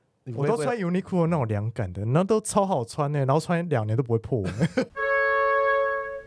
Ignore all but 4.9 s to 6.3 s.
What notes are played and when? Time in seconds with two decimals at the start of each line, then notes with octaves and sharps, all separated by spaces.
4.97 A4 C#5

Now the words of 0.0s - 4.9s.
我都穿 Uniqlo 那种凉感的，然后都超好穿呢，然后穿两年都不会破。